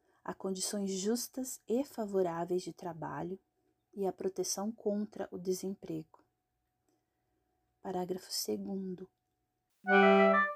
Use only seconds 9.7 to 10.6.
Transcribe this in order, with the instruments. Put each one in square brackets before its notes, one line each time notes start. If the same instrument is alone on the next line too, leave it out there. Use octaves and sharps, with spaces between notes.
[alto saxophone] G3 [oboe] F#5
[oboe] E5
E5
D5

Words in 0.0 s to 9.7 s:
a condições justas e favoráveis de trabalho e à proteção contra o desemprego. Parágrafo 2.